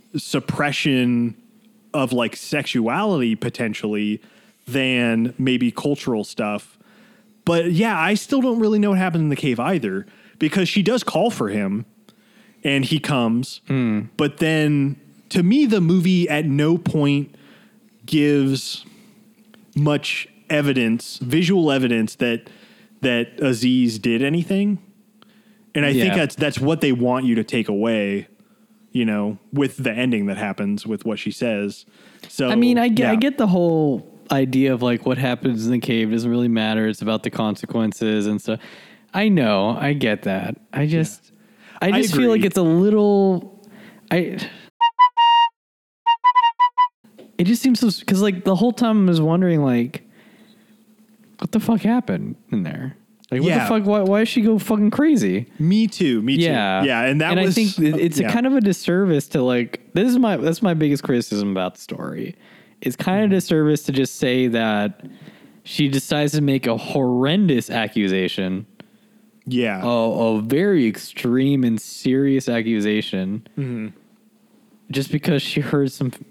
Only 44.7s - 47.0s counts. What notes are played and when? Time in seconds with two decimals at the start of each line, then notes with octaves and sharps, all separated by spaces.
44.81 A#5
44.99 B5
45.17 A#5
46.06 A#5
46.24 B5
46.35 B5
46.42 A#5
46.59 B5
46.78 B5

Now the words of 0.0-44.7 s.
suppression of like sexuality potentially than maybe cultural stuff. But yeah, I still don't really know what happened in the cave either because she does call for him and he comes. Hmm. But then to me, the movie at no point gives much evidence, visual evidence that that Aziz did anything. And I think that's that's what they want you to take away, you know, with the ending that happens with what she says. So I mean, I get, I get the whole idea of like what happens in the cave doesn't really matter. It's about the consequences and stuff. I know, I get that. I just, I I just feel like it's a little, I,